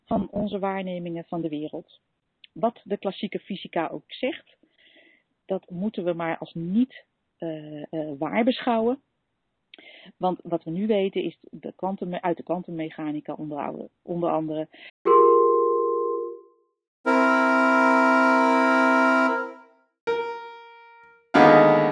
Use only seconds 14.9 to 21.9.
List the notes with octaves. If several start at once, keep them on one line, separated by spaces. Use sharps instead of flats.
F4 G4 G#4 A#4 C6
C4 E4 A#4
A#4
D#2 D3 G#3 B3 D#4 F5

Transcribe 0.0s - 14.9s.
van onze waarnemingen van de wereld. Wat de klassieke fysica ook zegt, dat moeten we maar als niet uh, uh, waar beschouwen. Want wat we nu weten is uit de kwantummechanica onder, onder andere